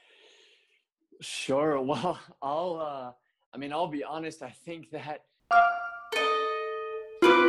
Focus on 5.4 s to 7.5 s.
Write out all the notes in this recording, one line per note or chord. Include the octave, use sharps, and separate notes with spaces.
F5 D6 F6
A4 D#5
C4 F4 B4 D6